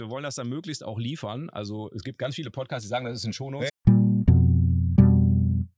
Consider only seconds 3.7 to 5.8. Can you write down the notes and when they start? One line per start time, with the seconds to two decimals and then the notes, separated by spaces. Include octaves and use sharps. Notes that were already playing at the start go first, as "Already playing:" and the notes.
3.87 A#2 G3
4.28 F2 B2
4.98 F2 B2 G3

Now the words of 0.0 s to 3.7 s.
Wir wollen wollen das dann möglichst auch liefern. Also es gibt ganz viele Podcasts, die sagen, das ist ein Shownotes.